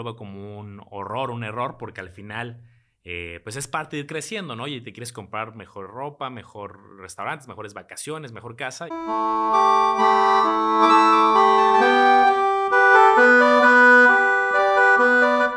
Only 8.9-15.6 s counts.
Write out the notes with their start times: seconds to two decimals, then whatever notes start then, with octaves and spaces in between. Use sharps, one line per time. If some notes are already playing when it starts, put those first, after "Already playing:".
Already playing: E4
9.07 A3
9.53 G4 D6
9.98 A3 B5
10.44 E4
10.82 D6
10.89 A3 E6
11.12 D6
11.35 G4 B5
11.58 A5
11.74 A5
11.80 B3 G5
12.26 G4
12.71 G4 B4
12.94 A4
13.17 B3 B4
13.40 D5
13.62 B3 B4
14.09 G4
14.54 G4 D5
14.76 B4
14.99 B3 B4
15.22 D5
15.40 B4